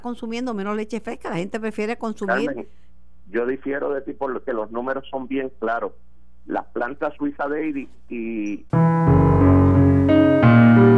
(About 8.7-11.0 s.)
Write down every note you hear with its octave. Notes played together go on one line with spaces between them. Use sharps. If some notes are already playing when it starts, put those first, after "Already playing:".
E3
F#1
F#2
C#3
D#4
A#2
G3